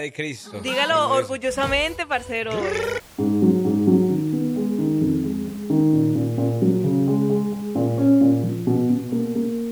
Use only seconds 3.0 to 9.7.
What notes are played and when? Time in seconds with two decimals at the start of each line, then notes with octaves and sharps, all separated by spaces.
3.18 G#2
3.42 F#3
3.65 G#2
3.87 F#3
4.10 D#3
4.32 B3
4.56 G#3
4.78 D#3
5.01 F2
5.24 G#3
5.48 G#3
5.70 D#3
5.93 A#2
6.15 A#2
6.38 A#2
6.62 F#3
6.84 C#3
7.07 G#3
7.30 G#3
7.52 G#3
7.75 A#2
7.98 C#4
8.21 A#2
8.43 F3
8.67 B2
8.90 B2
9.12 A#3
9.35 A#3